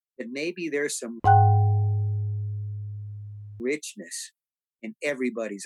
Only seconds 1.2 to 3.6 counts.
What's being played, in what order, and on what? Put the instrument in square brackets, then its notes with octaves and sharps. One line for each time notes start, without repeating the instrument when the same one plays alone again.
[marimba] G#2 F#5 G5 F#6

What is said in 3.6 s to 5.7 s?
richness in everybody's